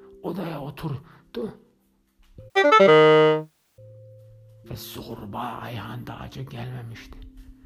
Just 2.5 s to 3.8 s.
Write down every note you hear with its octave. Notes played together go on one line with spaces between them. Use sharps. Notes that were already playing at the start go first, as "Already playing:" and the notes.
G4
D4
A4
G3
D#3